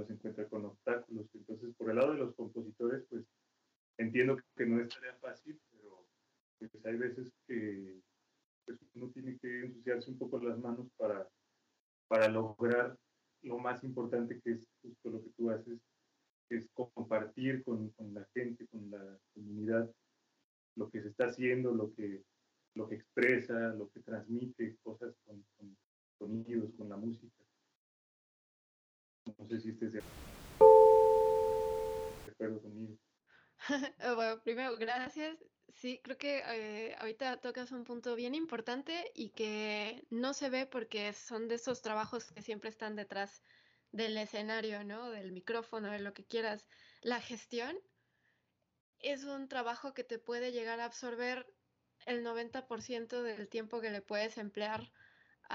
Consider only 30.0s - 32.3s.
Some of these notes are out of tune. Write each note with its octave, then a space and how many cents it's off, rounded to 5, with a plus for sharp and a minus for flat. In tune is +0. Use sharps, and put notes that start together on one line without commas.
A4 +0 C5 +0 A5 +5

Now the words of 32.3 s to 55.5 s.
acuerdo conmigo. bueno, primero, gracias. Sí, creo que eh, ahorita tocas un punto bien importante y que no se ve porque son de esos trabajos que siempre están detrás del escenario, ¿no? Del micrófono, de lo que quieras. La gestión es un trabajo que te puede llegar a absorber el 90% del tiempo que le puedes emplear